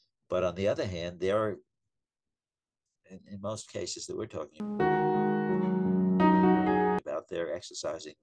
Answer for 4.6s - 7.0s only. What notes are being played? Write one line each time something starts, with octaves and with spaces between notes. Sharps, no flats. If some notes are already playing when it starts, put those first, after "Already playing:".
Already playing: G#3
D#3 F#4
G#3
F#3
F#2
F#3 D#4
F#4
F#3
G#4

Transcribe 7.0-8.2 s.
about, they're exercising